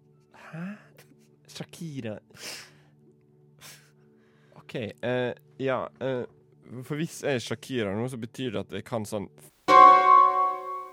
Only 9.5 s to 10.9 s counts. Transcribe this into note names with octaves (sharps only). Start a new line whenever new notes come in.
F#4 C5 C#5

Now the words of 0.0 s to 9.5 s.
Hæ? Shakira OK. Uh, ja. uh, for hvis jeg er Shakira nå, så betyr det at jeg kan sånn